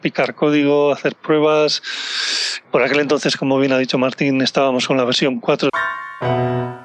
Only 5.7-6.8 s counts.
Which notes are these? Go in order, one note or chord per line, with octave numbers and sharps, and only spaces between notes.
C6 C#6 F6 G6 A6 A#6
F1 B2 E5 F#5